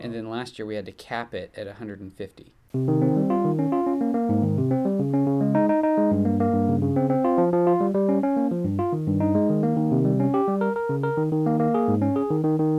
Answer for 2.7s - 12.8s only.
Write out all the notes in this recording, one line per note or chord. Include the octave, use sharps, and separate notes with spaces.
C3
D#3
C4
G3
F4
D#3
C#4
F4
C#4
A#3
A#3
G#2
D#3
C3
C4
G3
C#3
C#4
C#3
G#3
D#4
D#4
D#4
G#3
G2
A#3
A#3
G2
C#3
C#3
C4
C4
F4
F3
F3
F4
G3
G3
C#4
C#4
A#3
F3
G2
F4
D#3
G2
D#4
G#3
D#3
A#3
D#3
C3
G3
C#4
G4
G3
A#4
A#4
C#3
A#4
D#3
D#3
A#3
A#3
G#4
G#2
C#4
G#4
D#3
D#3
D#3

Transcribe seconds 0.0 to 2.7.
and then last year we had to cap it at 150.